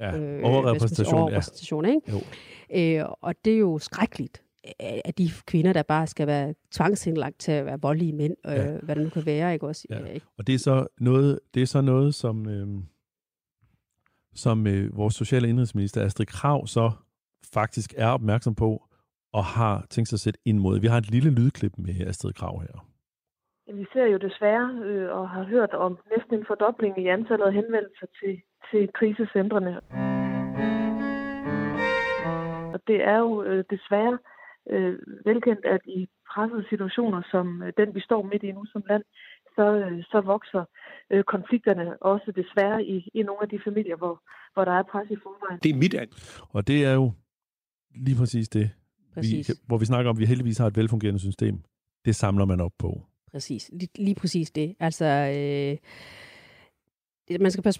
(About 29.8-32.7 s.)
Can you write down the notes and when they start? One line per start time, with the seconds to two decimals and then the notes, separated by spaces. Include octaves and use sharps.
29.92 C3 G3
30.54 C#3 A3
30.97 C#4
31.43 G#2 D3
31.77 A#4 C5
32.21 E3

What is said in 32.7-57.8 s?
og det er jo øh, desværre øh, velkendt, at i pressede situationer som øh, den, vi står midt i nu som land, så, øh, så vokser øh, konflikterne også desværre i, i nogle af de familier, hvor, hvor der er pres i forvejen. Det er mit Og det er jo lige præcis det, præcis. Vi, hvor vi snakker om, at vi heldigvis har et velfungerende system det samler man op på. Præcis, lige, lige præcis det. Altså, øh, man skal passe